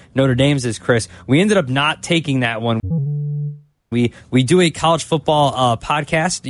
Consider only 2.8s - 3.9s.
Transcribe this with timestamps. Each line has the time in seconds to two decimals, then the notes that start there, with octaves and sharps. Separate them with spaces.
2.83 F#2
2.90 E3
2.98 C#3
3.06 D3